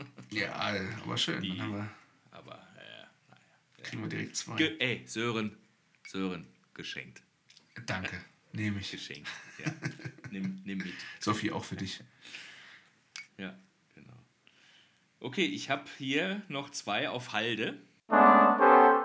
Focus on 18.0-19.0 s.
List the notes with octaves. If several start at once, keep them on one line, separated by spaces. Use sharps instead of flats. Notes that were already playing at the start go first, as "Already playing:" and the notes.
G#3 A3 B3 C#4 D4
B3 C#4 G4 A4 C5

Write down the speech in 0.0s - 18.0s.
Ja, aber schön. Die, wir, aber, äh, naja. kriegen wir direkt zwei. Ge ey, Sören, Sören, geschenkt. Danke. Nehme ich. Geschenkt, ja. nimm, nimm mit. Sophie, auch für dich. Ja, genau. Okay, ich habe hier noch zwei auf Halde.